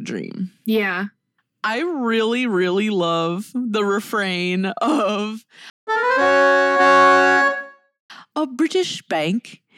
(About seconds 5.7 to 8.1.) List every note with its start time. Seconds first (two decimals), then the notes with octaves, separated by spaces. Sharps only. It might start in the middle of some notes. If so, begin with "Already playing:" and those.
5.88 A4
5.95 A#4
6.03 B4
6.10 C5
6.17 C#4 F#4 C#5
6.79 C#4 F#4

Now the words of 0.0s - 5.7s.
dream. yeah. I really, really love the refrain of